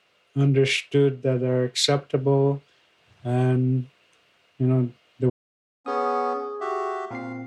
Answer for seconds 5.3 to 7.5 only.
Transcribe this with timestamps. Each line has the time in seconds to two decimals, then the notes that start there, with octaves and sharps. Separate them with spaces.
5.86 B3 C#4 G#4 D#6
6.61 F#4 G4 E5
7.11 A#2 C4 F5 C7